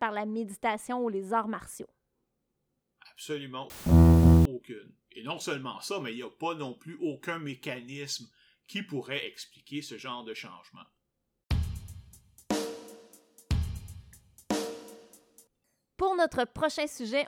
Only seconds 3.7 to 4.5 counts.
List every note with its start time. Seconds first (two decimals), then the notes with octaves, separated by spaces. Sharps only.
3.88 E2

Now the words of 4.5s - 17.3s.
aucune. Et non seulement ça, mais il n'y a pas non plus aucun mécanisme qui pourrait expliquer ce genre de changement. Pour notre prochain sujet,